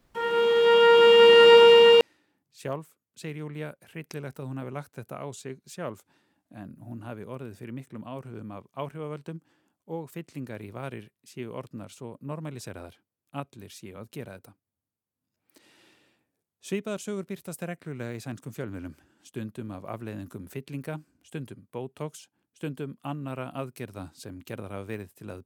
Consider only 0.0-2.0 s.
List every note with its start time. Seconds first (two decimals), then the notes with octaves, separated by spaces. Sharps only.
0.20 A#4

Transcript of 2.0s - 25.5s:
Sjálf, segir Júlia, hryllilegt að hún hafi lagt þetta á sig sjálf en hún hafi orðið fyrir miklum áhrifum af áhrifavöldum og fyllingar í varir séu orðnar svo normaliseraðar. Allir séu að gera þetta. Svipaðar sögur byrtast reglulega í sænskum fjölmjölum, stundum af afleiðingum fyllinga, stundum botox, stundum annara aðgerða sem gerðar hafa verið til að